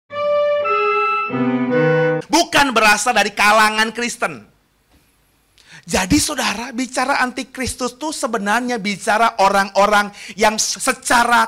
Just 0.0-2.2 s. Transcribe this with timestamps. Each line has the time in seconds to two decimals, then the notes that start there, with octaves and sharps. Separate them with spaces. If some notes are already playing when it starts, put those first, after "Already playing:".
0.12 D5
0.65 G#4 E6
1.29 C3 B3
1.71 D#3 B4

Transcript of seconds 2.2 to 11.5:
bukan berasal dari kalangan Kristen. Jadi saudara, bicara antikristus itu sebenarnya bicara orang-orang yang secara